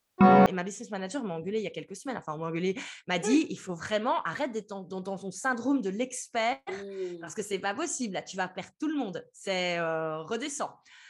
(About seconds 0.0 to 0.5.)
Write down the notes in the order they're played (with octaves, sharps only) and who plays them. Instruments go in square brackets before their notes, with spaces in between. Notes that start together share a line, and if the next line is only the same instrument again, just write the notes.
[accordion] C#3 F#3 B3 F#4 [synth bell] G3